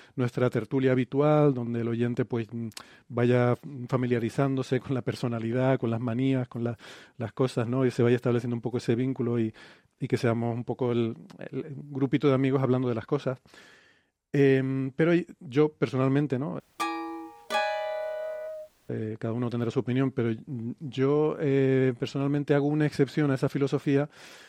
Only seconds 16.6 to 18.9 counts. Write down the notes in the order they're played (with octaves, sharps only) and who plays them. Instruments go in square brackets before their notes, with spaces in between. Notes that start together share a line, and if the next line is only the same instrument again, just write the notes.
[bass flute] E4 [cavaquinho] A#4 G#5 D6
[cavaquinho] B4 D5 G#5 [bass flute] D#5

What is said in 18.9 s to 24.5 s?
Eh, cada uno tendrá su opinión, pero yo eh, personalmente hago una excepción a esa filosofía,